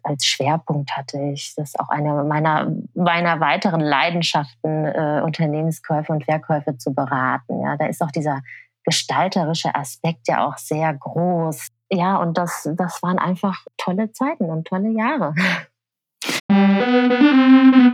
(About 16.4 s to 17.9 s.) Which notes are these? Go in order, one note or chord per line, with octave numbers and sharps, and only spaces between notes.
G3
B3
B3
D4
C4
C4
B3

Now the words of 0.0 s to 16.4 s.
als Schwerpunkt hatte. Ich das ist auch eine meiner meiner weiteren Leidenschaften, äh, Unternehmenskäufe und Verkäufe zu beraten. Ja, da ist auch dieser gestalterische Aspekt ja auch sehr groß. Ja, und das, das waren einfach tolle Zeiten und tolle Jahre.